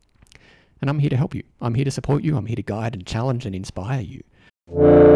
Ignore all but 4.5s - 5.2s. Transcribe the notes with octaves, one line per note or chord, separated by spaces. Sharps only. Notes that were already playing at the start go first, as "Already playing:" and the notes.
F2 D3